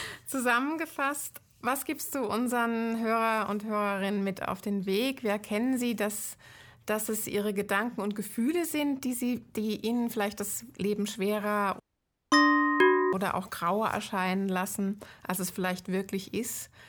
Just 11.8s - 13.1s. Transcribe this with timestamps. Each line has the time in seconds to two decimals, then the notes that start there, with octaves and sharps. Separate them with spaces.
12.32 D4 C6 D#6 A#6
12.80 F#4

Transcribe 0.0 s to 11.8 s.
Zusammengefasst, was gibst du unseren Hörer und Hörerinnen mit auf den Weg? Wie erkennen sie, dass, dass es ihre Gedanken und Gefühle sind, die, sie, die ihnen vielleicht das Leben schwerer